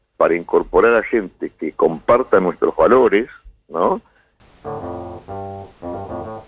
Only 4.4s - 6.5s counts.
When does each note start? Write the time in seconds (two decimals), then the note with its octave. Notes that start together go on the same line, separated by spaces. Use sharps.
4.65 A2 D3
4.81 F2 A2
5.28 G2
5.82 F2
5.92 G2
6.09 F2 A2
6.24 A2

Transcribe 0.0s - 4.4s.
para incorporar a gente que comparta nuestros valores, ¿no?